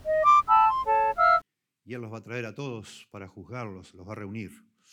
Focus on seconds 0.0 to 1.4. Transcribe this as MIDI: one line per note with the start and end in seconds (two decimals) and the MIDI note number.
0.06 0.23 75
0.24 0.39 84
0.24 0.39 86
0.49 0.68 79
0.49 0.68 81
0.49 0.68 83
0.49 0.68 88
0.69 0.81 84
0.86 1.12 69
0.86 1.12 73
0.86 1.12 81
1.17 1.35 76
1.17 1.35 77
1.17 1.35 88
1.17 1.35 89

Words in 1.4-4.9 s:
Y Él los va a traer a todos para juzgarlos, los va a reunir.